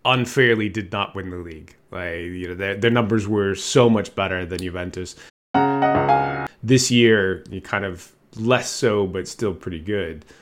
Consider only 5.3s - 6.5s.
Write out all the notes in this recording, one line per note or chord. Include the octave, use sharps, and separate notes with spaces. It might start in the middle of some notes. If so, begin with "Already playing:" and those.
C#3 F#5 A#5
D#5 F#5
C#2
F5 G#5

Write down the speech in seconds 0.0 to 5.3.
unfairly did not win the league. Like you know, their, their numbers were so much better than Juventus.